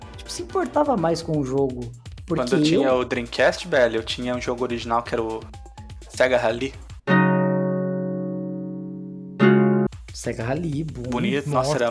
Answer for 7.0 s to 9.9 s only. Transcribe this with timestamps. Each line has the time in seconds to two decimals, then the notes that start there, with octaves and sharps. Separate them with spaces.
7.07 C#3 F#3 D#4 D#5
9.39 C#3 G#3 C#4 F4 F#4